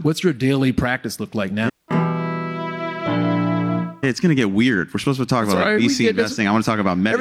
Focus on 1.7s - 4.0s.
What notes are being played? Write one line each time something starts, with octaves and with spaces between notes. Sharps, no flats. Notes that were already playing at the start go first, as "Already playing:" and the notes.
B2 E3 G3 E4
A#2 F3 D4 D5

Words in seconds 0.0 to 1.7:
What's your daily practice look like now?